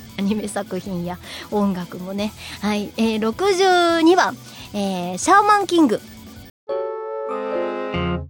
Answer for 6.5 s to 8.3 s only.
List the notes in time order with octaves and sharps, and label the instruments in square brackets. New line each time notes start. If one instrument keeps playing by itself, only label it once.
[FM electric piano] F#4 G4 C#5 [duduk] A4
[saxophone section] G#3 C4 [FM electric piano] D6 D#6
[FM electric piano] F4 C5 D5
[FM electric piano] E2 C#3 [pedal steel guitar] F3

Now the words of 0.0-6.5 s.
アニメ作品や音楽もね。はい、えー、62番、えーシャーマンキング。